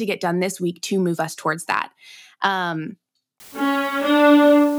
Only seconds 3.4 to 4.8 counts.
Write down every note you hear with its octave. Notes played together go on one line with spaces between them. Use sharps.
C#4
D4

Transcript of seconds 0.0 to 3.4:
to get done this week to move us towards that. Um,